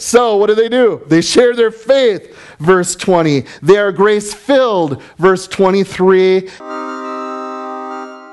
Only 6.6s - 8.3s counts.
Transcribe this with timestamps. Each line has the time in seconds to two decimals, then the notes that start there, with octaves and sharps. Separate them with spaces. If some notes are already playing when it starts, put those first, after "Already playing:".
Already playing: C4 D#4 G4
6.69 F6
6.87 F6
7.04 E6
7.90 F6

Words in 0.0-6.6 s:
So, what do they do? They share their faith, verse 20. They are grace filled, verse 23.